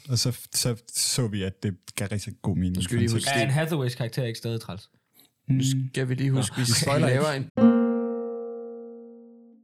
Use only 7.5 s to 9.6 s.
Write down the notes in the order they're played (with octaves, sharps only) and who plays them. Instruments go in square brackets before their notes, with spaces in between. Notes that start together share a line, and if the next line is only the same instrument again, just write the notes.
[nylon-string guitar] A#3 C4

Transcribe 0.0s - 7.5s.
Og så, så så vi, at det gav rigtig god mening. Nu skal vi lige huske-. Er Anne Hathaways karakter ikke stadig træls? Nu skal vi lige huske, vi, vi spoiler laver en...